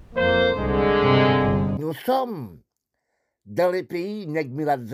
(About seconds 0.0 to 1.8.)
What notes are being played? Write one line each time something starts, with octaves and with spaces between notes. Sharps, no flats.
F2 A#3 C5
C2 D3 G#3
G2 C3
G1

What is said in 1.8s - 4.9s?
nous sommes dans les pays nègres